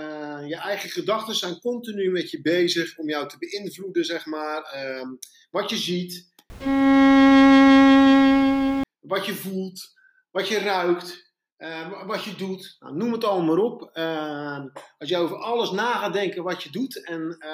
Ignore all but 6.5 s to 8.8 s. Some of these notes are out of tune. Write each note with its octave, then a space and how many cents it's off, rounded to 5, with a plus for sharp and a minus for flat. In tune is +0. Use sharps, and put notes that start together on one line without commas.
C#4 -35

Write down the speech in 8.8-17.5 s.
wat je voelt, wat je ruikt, wat je doet. Nou, noem het allemaal maar op. Ehm, als je over alles na gaat denken wat je doet, en